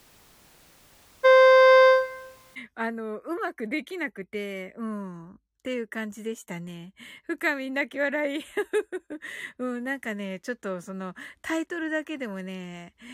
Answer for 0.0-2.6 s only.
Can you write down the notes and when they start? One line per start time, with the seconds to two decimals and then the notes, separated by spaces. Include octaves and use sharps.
1.24 C5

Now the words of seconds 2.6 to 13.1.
あの、うまくできなくて、うん。っていう感じでしたね。深み泣き笑い。うん、なんかね、ちょっとそのタイトルだけでもね、